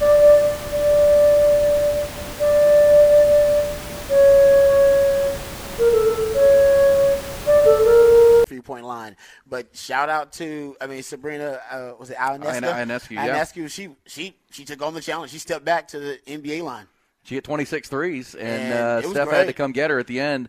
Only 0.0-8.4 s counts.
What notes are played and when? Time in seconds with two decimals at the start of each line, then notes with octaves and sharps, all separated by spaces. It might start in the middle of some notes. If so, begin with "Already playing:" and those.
Already playing: D5
0.72 D5
2.40 D5
4.10 C#5
5.79 A#4
5.93 A4
6.06 A4
6.35 C#5
7.47 D5
7.65 A4
7.85 A#4